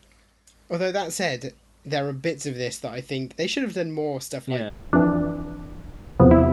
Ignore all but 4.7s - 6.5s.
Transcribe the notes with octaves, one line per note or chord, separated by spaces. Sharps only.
F2 E3 D4
E2 C3 F3 B3
E4